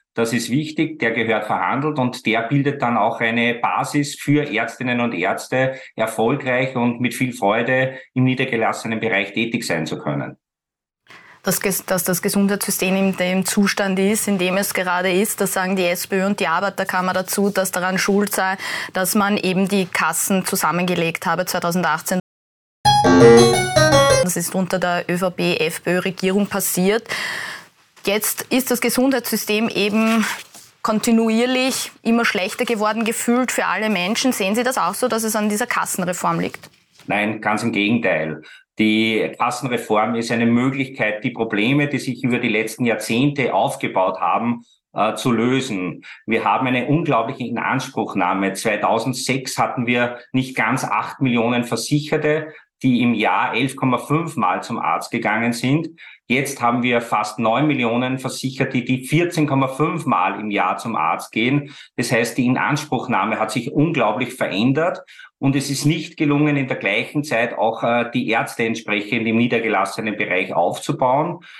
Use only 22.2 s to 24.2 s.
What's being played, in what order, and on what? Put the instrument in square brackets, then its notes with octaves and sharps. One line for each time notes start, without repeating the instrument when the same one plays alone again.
[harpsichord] G#5
F2
A#2
F#4
F#5
D#4
C#4
C5